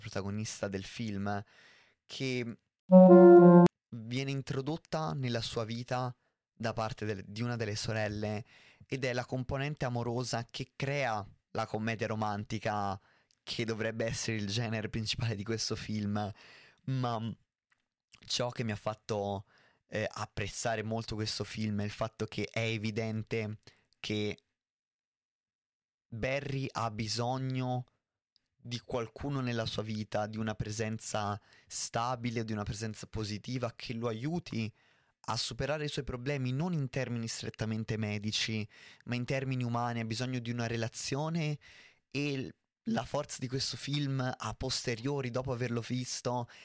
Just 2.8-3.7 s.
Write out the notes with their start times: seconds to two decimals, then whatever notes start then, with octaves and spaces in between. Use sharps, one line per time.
2.91 F#3
3.09 F4
3.40 F3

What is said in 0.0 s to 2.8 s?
protagonista del film, che